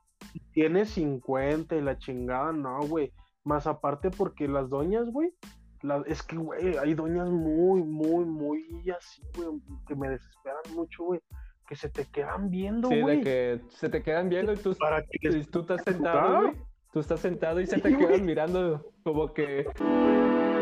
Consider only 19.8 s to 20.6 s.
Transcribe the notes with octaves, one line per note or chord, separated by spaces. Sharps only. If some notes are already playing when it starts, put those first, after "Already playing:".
Already playing: E3 G#3 B3 D4
E4 G#4